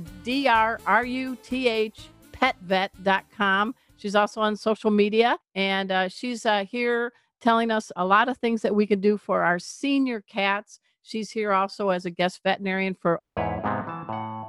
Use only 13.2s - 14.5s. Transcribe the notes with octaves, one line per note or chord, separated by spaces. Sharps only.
E2 G#2 E4 B4 C#5
G#2 C3 G#3 B3 C4
E3 A5
A2 F#5